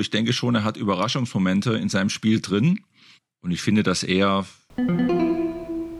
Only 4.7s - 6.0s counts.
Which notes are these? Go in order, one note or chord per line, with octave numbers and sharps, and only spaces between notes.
B3
F3
B3
F4
E4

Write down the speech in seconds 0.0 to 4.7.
Ich denke schon, er hat Überraschungsmomente in seinem Spiel drin. Und ich finde, dass er